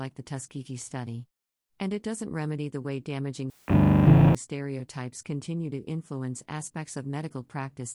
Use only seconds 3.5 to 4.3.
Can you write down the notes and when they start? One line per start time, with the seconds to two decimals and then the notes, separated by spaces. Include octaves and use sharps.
3.70 D2 G2
4.06 G#1 C#3 E3